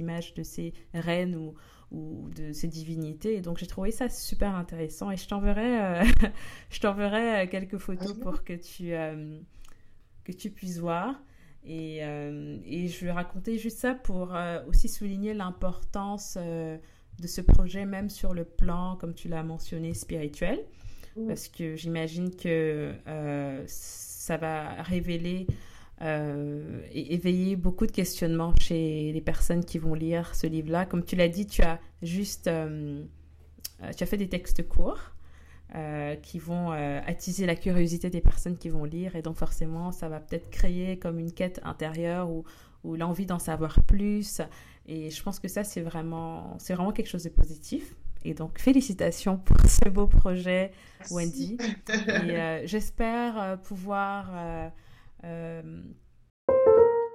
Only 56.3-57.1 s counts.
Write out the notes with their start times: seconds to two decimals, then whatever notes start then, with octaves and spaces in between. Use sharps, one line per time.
56.49 C5
56.66 A4
56.77 A#4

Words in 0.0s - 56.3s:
images de ces reines ou, ou de ces divinités. Et donc j'ai trouvé ça super intéressant et je t'enverrai, euh, je t'enverrai euh, quelques photos ah pour que tu que tu puisses voir. Et, et je vais raconter juste ça pour aussi souligner l'importance de ce projet, même sur le plan, comme tu l'as mentionné, spirituel parce que j'imagine que euh, ça va révéler euh, et éveiller beaucoup de questionnements chez les personnes qui vont lire ce livre-là. Comme tu l'as dit, tu as juste, euh, tu as fait des textes courts. Qui vont attiser la curiosité des personnes qui vont lire et donc forcément ça va peut-être créer comme une quête intérieure ou, ou l'envie d'en savoir plus et je pense que ça c'est vraiment c'est vraiment quelque chose de positif et donc, félicitations pour ce beau projet, Wendy. Et euh, j'espère euh, pouvoir euh,